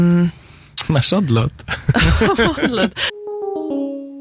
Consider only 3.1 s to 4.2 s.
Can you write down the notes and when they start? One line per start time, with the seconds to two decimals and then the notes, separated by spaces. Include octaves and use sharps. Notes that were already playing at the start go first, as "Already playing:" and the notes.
Already playing: G#4
3.27 G#4
3.42 G4
3.56 D#4
3.70 C#4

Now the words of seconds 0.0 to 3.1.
Masz odlot. Odlot.